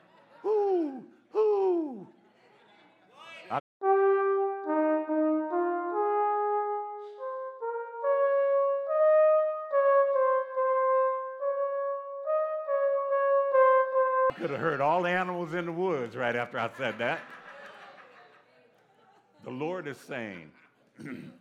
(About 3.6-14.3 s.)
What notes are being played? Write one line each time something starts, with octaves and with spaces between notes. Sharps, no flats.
G4
D#4
D#4
F4
G#4
C5
A#4
C#5
D#5
C#5
C5
C5
C#5
D#5
C#5
C#5
C5
C5